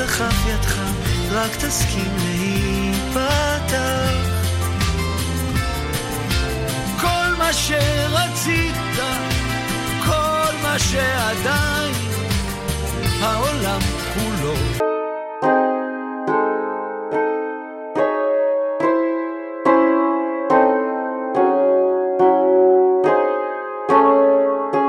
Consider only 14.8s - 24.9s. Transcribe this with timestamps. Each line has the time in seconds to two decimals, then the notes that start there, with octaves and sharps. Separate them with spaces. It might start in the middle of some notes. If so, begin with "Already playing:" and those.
Already playing: D#4 A4 D#5
15.42 C4 D#4 G#4
16.27 G#3 D#4 A4
17.11 D#4 A4 D#5
17.95 D#4 G#4 C#5 E5
18.80 E4 C5 E5
19.65 C#4 E4 C5
20.50 C4 D#4 A4
21.35 F#3 C#4 G#4
22.19 F#3 C#4 E4
23.04 D#4 G#4 C5
23.89 A3 C#4 G#4
24.73 C#4 G#4